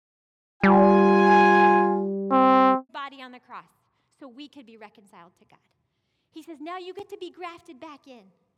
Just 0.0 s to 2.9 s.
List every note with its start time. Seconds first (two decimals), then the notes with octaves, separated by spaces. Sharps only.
0.63 G3 F4 G#5
2.31 C4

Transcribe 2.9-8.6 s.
body on the cross so we could be reconciled to God. He says, now you get to be grafted back in.